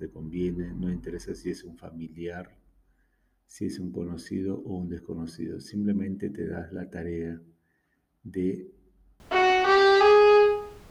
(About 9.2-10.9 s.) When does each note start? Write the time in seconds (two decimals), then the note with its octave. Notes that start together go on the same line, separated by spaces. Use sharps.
9.32 F#4
9.66 G4
10.01 G#4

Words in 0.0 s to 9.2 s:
te conviene, no interesa si es un familiar, si es un conocido o un desconocido. Simplemente te das la tarea de